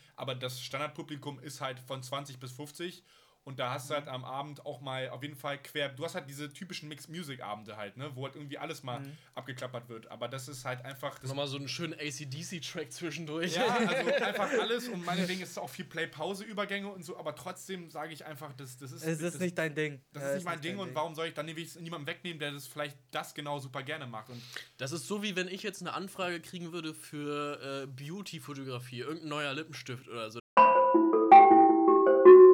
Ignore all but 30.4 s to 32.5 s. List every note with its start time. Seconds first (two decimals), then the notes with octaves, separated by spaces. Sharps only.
30.57 C5 B5
30.75 C5
30.94 E4
31.13 A4
31.32 G4 G5
31.51 E4
31.69 E4
31.88 G4
32.07 C5
32.25 F#4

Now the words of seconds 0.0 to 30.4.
Aber das Standardpublikum ist halt von 20 bis 50 und da hast du halt am Abend auch mal auf jeden Fall quer. Du hast halt diese typischen Mixed-Music-Abende halt, ne? Wo halt irgendwie alles mal abgeklappert wird. Aber das ist halt einfach. Das Nochmal so einen schönen ACDC-Track zwischendurch. ja, also einfach alles und meinetwegen ist es auch viel Play-Pause-Übergänge und so, aber trotzdem sage ich einfach, das, das ist. es ist das, nicht dein Ding. Das Ja, ist nicht mein Ding dein und warum soll ich dann nämlich niemandem wegnehmen, der das vielleicht das genau super gerne macht? Und Das ist so, wie wenn ich jetzt eine Anfrage kriegen würde für äh, Beauty-Fotografie, irgendein neuer Lippenstift oder so.